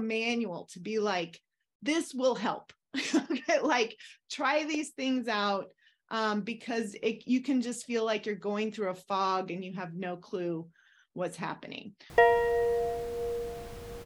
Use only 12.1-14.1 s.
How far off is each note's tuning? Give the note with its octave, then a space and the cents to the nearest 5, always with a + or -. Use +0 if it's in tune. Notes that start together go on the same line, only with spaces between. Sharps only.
A#4 +25 F5 -15